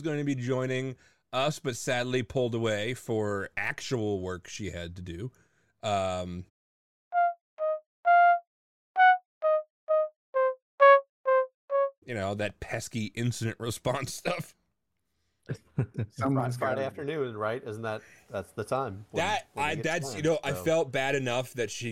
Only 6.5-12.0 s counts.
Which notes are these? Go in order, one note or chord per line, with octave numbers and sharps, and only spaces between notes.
F5
D#5
F5
F#5
D#5
D#5
C5
C#5
C5
C#5